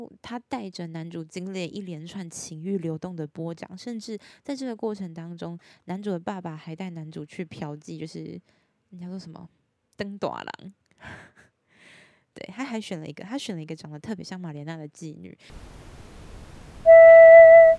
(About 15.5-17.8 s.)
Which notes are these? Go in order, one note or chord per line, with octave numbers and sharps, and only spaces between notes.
E5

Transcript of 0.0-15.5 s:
他带着男主经历一连串情欲流动的波长，甚至在这个过程当中，男主的爸爸还带男主去嫖妓，就是人家说什么登大郎。对，他还选了一个，他选了一个长得特别像玛莲娜的妓女，